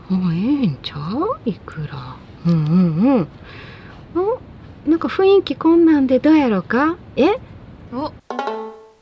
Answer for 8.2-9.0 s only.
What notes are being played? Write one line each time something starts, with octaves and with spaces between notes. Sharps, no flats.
B3
C#4
A3